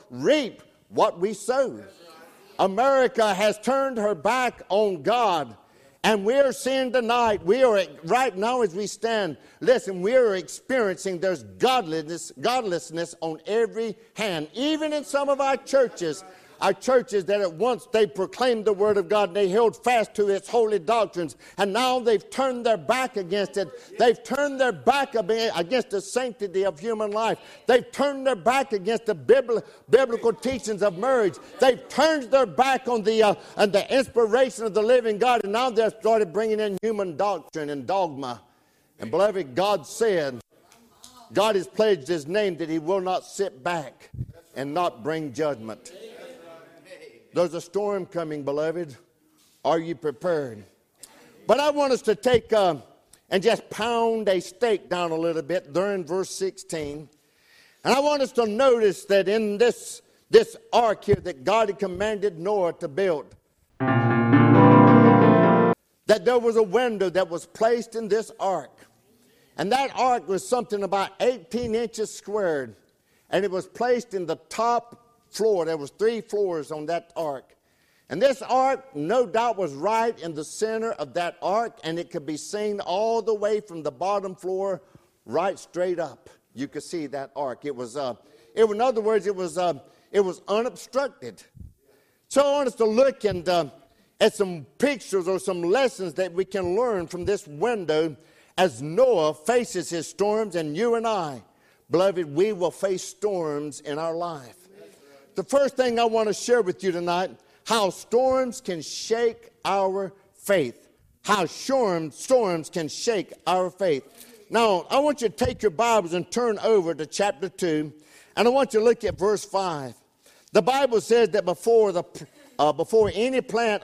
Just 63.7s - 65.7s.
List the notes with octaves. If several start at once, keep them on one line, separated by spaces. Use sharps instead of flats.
C3
A#2
A#2
A#2 D3
E3 G3
C4
G3 A#3
G3 A#3
G3 A#3
F3 A3
G3 A#3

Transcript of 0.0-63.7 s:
reap what we sow. America has turned her back on God. And we're seeing tonight, we are right now as we stand, listen, we are experiencing there's godliness, godlessness on every hand. Even in some of our churches, our churches that at once they proclaimed the word of God and they held fast to its holy doctrines and now they've turned their back against it. They've turned their back against the sanctity of human life. They've turned their back against the biblical teachings of marriage. They've turned their back on the uh, on the inspiration of the living God and now they've started bringing in human doctrine and dogma. And beloved God said God has pledged his name that he will not sit back and not bring judgment. There's a storm coming, beloved. Are you prepared? But I want us to take uh, and just pound a stake down a little bit during verse 16. And I want us to notice that in this, this ark here that God had commanded Noah to build,